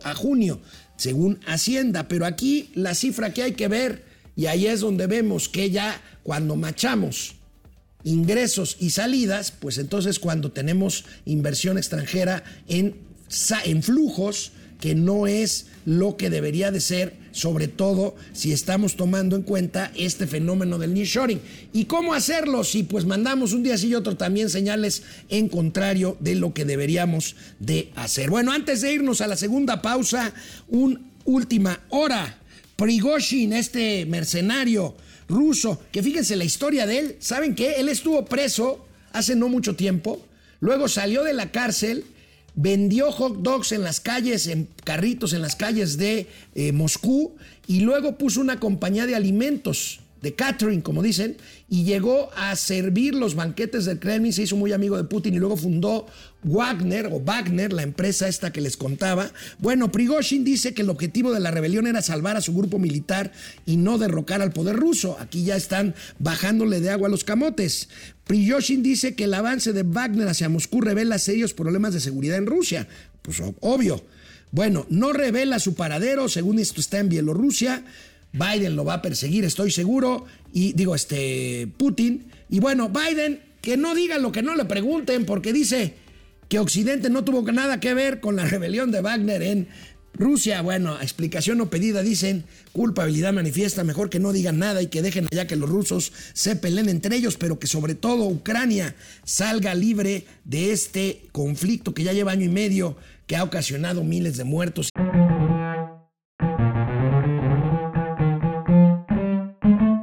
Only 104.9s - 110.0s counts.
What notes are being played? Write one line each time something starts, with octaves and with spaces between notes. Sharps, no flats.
F#3
F3
E3
D#3
E3
E3
A#2
A#2
B2
C3
C#3
D3
C3
C#3
D3
D#3
E3
E3
D#3
E3
F3
G#3
G3
G#3
A3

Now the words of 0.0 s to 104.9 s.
a junio según Hacienda. Pero aquí la cifra que hay que ver, y ahí es donde vemos que ya cuando machamos ingresos y salidas, pues entonces cuando tenemos inversión extranjera en, en flujos, que no es lo que debería de ser, sobre todo si estamos tomando en cuenta este fenómeno del nearshoring. ¿Y cómo hacerlo? Si pues mandamos un día sí y otro también señales en contrario de lo que deberíamos de hacer. Bueno, antes de irnos a la segunda pausa, un última hora. Prigozhin, este mercenario ruso, que fíjense la historia de él, ¿saben qué? Él estuvo preso hace no mucho tiempo, luego salió de la cárcel vendió hot dogs en las calles, en carritos en las calles de eh, Moscú y luego puso una compañía de alimentos de catering, como dicen, y llegó a servir los banquetes del Kremlin, se hizo muy amigo de Putin y luego fundó Wagner o Wagner, la empresa esta que les contaba. Bueno, Prigozhin dice que el objetivo de la rebelión era salvar a su grupo militar y no derrocar al poder ruso. Aquí ya están bajándole de agua a los camotes. Prigozhin dice que el avance de Wagner hacia Moscú revela serios problemas de seguridad en Rusia. Pues obvio. Bueno, no revela su paradero, según esto está en Bielorrusia. Biden lo va a perseguir, estoy seguro. Y digo, este, Putin. Y bueno, Biden, que no diga lo que no le pregunten, porque dice que Occidente no tuvo nada que ver con la rebelión de Wagner en Rusia. Bueno, explicación no pedida, dicen, culpabilidad manifiesta, mejor que no digan nada y que dejen allá que los rusos se peleen entre ellos, pero que sobre todo Ucrania salga libre de este conflicto que ya lleva año y medio, que ha ocasionado miles de muertos